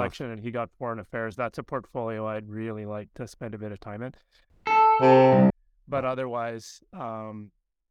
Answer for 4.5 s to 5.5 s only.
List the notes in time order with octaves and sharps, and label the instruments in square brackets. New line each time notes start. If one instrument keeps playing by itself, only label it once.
[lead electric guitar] A4
[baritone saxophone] C3
[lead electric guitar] C2